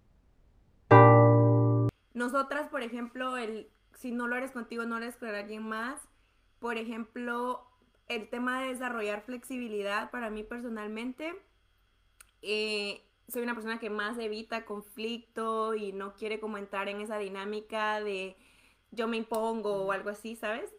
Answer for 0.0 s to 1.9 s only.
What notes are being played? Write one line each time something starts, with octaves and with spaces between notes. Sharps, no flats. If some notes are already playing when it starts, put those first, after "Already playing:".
A#2 D4 G4 B5